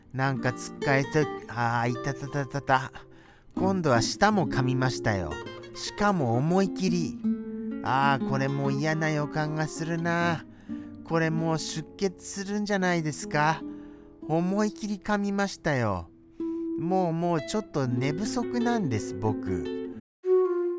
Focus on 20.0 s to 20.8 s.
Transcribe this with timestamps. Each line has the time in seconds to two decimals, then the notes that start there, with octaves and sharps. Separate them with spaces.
20.24 F#4
20.45 F4